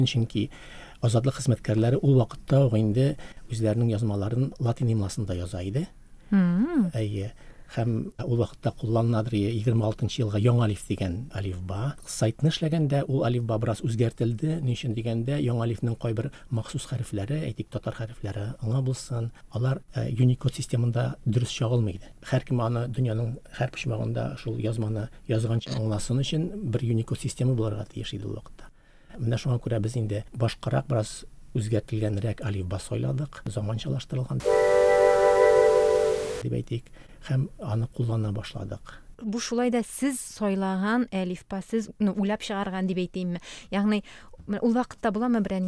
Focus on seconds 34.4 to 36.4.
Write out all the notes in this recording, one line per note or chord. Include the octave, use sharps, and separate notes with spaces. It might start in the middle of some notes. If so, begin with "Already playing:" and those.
G4 A4 B4 D5